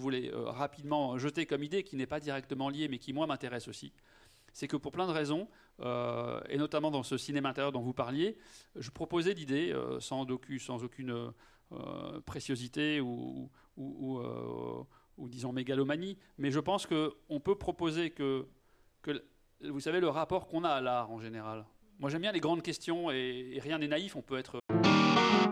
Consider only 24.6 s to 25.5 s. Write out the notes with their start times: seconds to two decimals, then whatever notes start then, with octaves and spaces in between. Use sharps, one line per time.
24.69 A2 F3
24.84 D#3 G3 A#3 C#4
25.16 F#3 A#3 A#4 F#5 D6
25.30 G#3 F#4